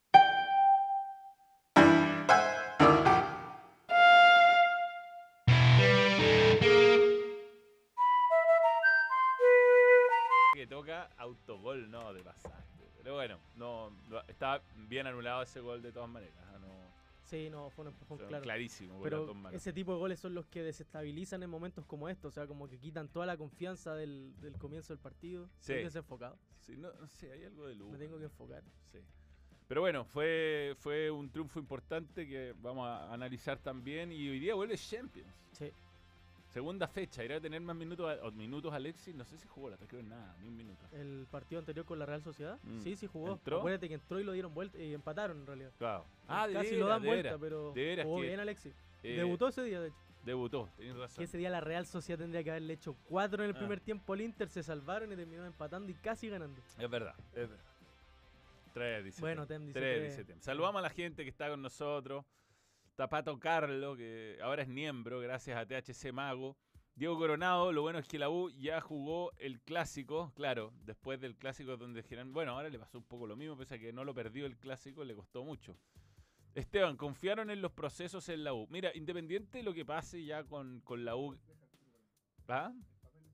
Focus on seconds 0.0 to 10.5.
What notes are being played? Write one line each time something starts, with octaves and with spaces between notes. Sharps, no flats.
G5
G2 E3 G3 D4 E4
C5 E5 F#5 G#5 E6
D2 D#3 A#3 E4 D5 E6
A#1 G4
F5
B2 E4
G3 B4
G3 D#4 A4
A#3 G#4
B5
E5
E5
A#5
G6
C6
B4
A#5
C6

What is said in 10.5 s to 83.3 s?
que toca, autogol, no, de pasar. Pero bueno, no, no- estaba bien anulado ese gol de todas maneras. ¿ah? No, Sí, no, fue un empujón claro. clarísimo. Pero ese tipo de goles son los que desestabilizan en momentos como estos, o sea, como que quitan toda la confianza del, del comienzo del partido. Sí. Estoy desenfocado, Sí, no, no sé, hay algo de luz. me tengo que enfocar. Sí. Pero bueno, fue, fue un triunfo importante que vamos a analizar también. Y hoy día vuelve Champions. Sí. Segunda fecha, irá a tener más minutos, a- minutos Alexis. No sé si jugó la creo nada, ni un minuto. El partido anterior con la Real Sociedad. Mm. Sí, sí jugó. ¿Entró? Acuérdate que entró y lo dieron vuelta y empataron en realidad. Claro. Ah, de Casi veras, lo dan vuelta, pero jugó bien Alexis. eh, Debutó ese día, de hecho. Debutó, tenés razón. Que ese día la Real Sociedad tendría que haberle hecho cuatro en el Ah. primer tiempo al Inter, se salvaron y terminaron empatando y casi ganando. Es verdad, es verdad. 3, dice Bueno, Tem. Dice Tres, tres. dice Tem. Saludamos a la gente que está con nosotros. Tapato Carlo, que ahora es miembro, gracias a THC Mago. Diego Coronado, lo bueno es que la U ya jugó el clásico, claro, después del clásico donde dijeron, bueno, ahora le pasó un poco lo mismo, pese a que no lo perdió el clásico, le costó mucho. Esteban, confiaron en los procesos en la U. Mira, independiente de lo que pase ya con, con la U. ¿Ah?